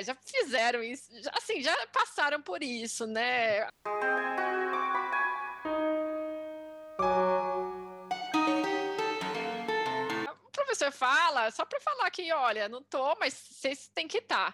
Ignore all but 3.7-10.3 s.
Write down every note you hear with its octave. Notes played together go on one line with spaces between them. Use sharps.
G#3
C4
G#5
F#4
D6
B5
G#5
D#4
F#3 G#5 D6
F#5
D#4
C#5
G4
A4
F#2
A#3
A4
C3
A2